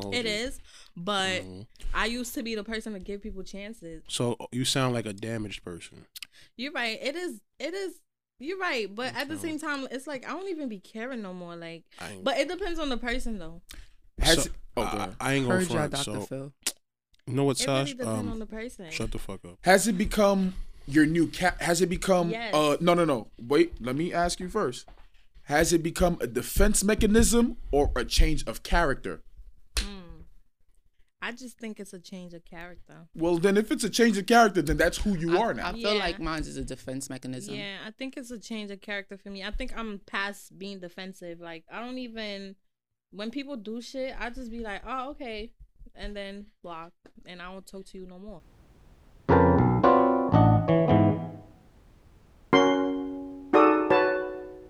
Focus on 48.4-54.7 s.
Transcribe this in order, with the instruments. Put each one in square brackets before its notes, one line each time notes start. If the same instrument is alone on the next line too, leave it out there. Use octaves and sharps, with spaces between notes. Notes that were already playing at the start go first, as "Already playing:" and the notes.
[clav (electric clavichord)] F2 C#3 A#4 B4 G5 A5
B1
C4 F4 F#4 B4 C#5 D5
A1 D4 D#5 F#5
E3 C#5
G#2 E3 B3
[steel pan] C#4 F#4 A#4 C6
D#4 F#4 G#4 A4 D5 D#6
F#4 B4 C#5 A5